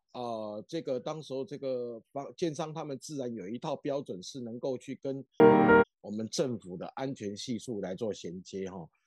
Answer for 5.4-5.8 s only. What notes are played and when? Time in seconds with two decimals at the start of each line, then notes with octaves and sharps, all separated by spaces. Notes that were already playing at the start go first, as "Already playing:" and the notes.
Already playing: C3 D#3 G3 A#3 A#4
5.69 A#4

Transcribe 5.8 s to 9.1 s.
我们政府的安全系数来做衔接哈。